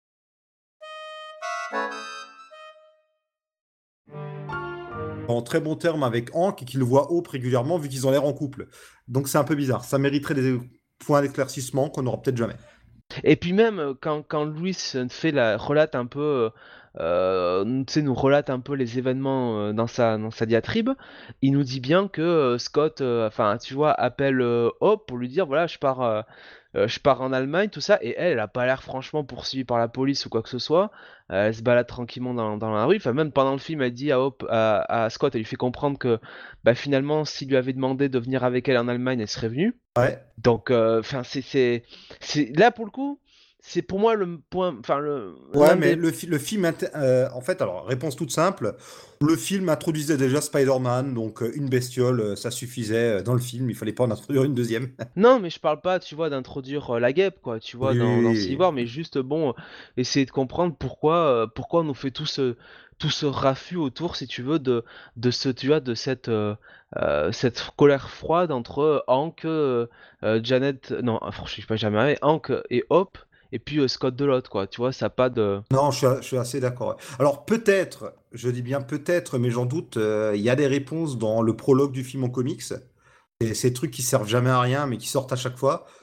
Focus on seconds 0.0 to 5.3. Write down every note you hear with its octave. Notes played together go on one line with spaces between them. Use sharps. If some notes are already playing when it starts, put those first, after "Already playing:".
D#5
E5 F5 C#6 D#6 E6 F#6
A3 C#4 B4 C#5 F#5 A5
D#6 E6 G6
E6
D#5
D3 G3
F4 A5 C#6 F6
F2 G#2 D#3 D6